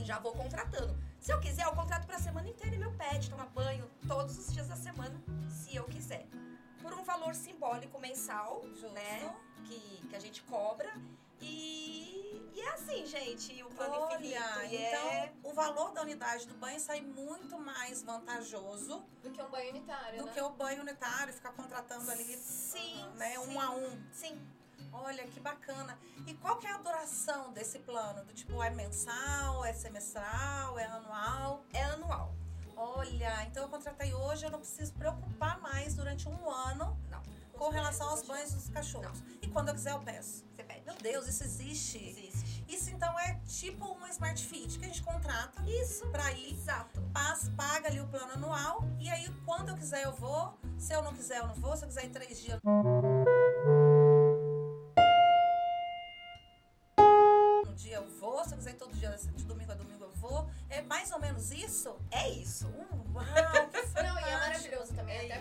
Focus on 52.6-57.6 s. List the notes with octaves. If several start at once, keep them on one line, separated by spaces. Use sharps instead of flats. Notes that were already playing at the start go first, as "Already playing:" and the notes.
G#3
B2
C3
B4
D3
F5
G#4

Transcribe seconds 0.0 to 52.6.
já vou contratando. Se eu quiser, eu contrato pra semana inteira e meu pet toma banho todos os dias da semana, se eu quiser. Por um valor simbólico mensal, Justo. né? Que, que a gente cobra. E, e é assim, gente, o plano Olha, infinito. Então é o valor da unidade do banho sai muito mais vantajoso Do que um banho unitário, do né? que o banho unitário, ficar contratando ali, sim, né, sim, um a um. Sim. Olha, que bacana. E qual que é a duração desse plano? Do tipo, é mensal, é semestral, é anual? É anual. Olha, então eu contratei hoje, eu não preciso preocupar mais durante um ano Não, com relação aos Os banhos dos cachorros. E quando eu quiser, eu peço. você pede. Meu Deus, isso existe? Existe. Isso então é tipo um Smart Fit que a gente contrata Isso. pra ir, Exato. passa, paga ali o plano anual e aí quando eu quiser eu vou. Se eu não quiser, eu não vou. Se eu quiser ir três dias